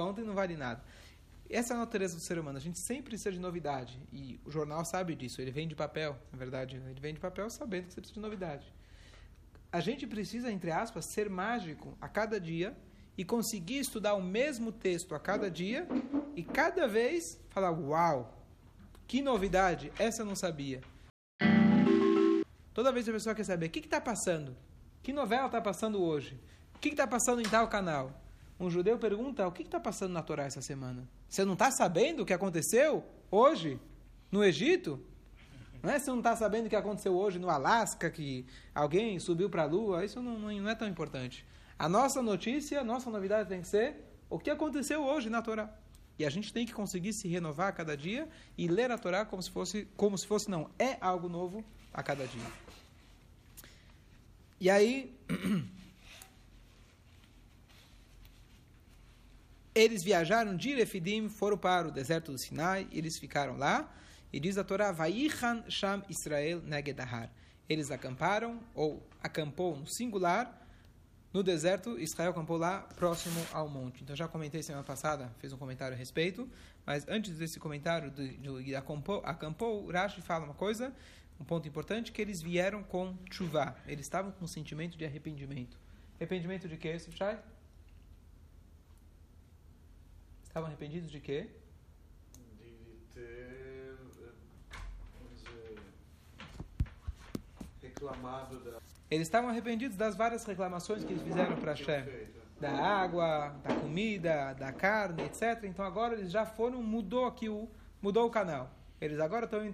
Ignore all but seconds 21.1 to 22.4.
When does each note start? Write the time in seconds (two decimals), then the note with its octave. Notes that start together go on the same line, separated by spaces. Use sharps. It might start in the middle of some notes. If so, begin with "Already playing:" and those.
21.41 G2 E3 G3 A3
21.56 A3
21.72 B3
21.86 E4 G4
22.01 E4 G4
22.16 E4 G4